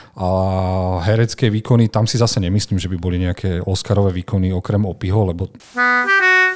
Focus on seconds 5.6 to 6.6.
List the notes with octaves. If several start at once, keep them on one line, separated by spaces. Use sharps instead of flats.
B3
G4
F#4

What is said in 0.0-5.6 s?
A herecké výkony, tam si zase nemyslím, že by boli nejaké Oscarové výkony okrem Opiho, lebo